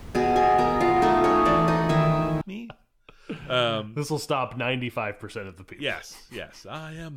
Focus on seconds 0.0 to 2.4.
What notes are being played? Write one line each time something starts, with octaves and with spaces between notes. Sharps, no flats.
B2 G#4 G#5
G#4 G#5
B3 A#4 A#5
F4 F5
A3 D#4 D#5
C#4 C#5
E3 D4 D5
D#4 D#5
D#3 E4 E5